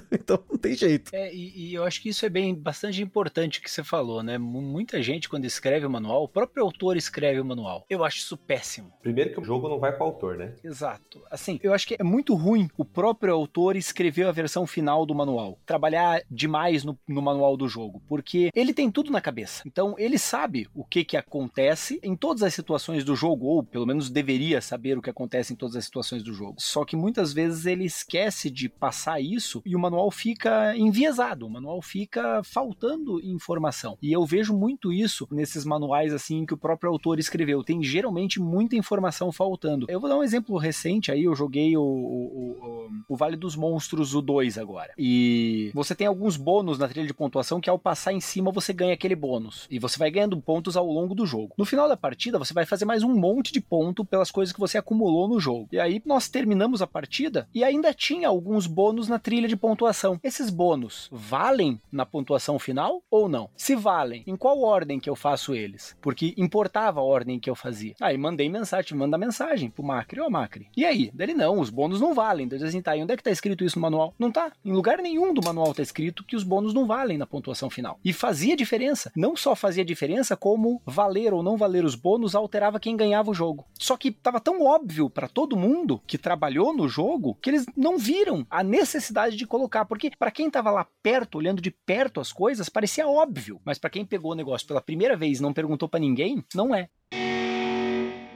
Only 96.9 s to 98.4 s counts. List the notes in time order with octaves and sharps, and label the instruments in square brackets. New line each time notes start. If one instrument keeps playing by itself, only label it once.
[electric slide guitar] A#3 F#4